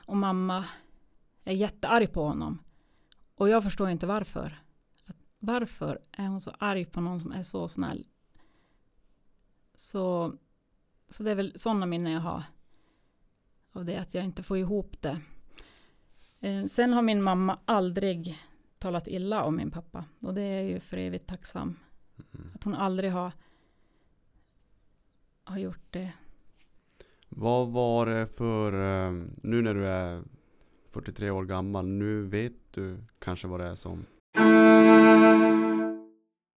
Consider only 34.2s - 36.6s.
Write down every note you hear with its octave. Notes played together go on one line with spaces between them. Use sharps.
A3 E4